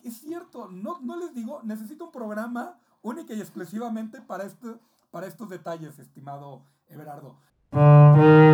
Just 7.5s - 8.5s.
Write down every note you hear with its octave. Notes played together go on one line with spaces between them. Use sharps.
D3
D#3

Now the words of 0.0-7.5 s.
es cierto, no, no les digo, necesito un programa única y exclusivamente para, este, para estos detalles, estimado Everardo.